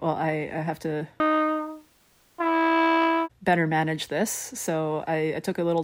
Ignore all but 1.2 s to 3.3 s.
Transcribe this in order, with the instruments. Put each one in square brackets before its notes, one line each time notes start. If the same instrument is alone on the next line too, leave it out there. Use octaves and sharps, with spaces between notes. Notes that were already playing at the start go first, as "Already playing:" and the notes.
Already playing: [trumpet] D#4
E4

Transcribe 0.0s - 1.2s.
well, I, I have to